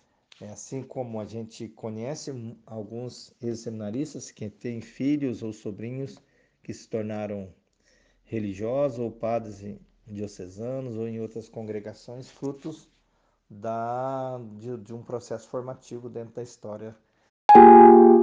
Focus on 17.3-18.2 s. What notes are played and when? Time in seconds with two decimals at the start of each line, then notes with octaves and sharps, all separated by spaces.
17.49 G#5
17.55 A#3 F4 G4 G#4 G5